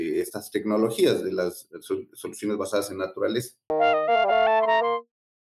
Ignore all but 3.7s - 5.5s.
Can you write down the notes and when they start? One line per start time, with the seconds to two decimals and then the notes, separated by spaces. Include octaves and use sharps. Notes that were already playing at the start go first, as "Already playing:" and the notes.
Already playing: D#3
3.79 F5
3.93 D#5
4.08 A#3 F5
4.16 A3
4.23 G3
4.27 A3 F5
4.47 A5
4.62 C6
4.67 A3 A#5
4.82 A#3 C6